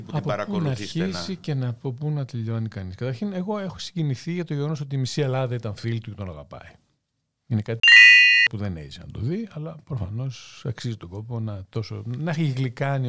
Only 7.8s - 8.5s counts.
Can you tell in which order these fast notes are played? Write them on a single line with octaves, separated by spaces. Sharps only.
F7 A#6 B6 D#7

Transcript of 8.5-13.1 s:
που δεν έζησε να το δει, αλλά προφανώς αξίζει τον κόπο να, τόσο, να έχει γλυκάνει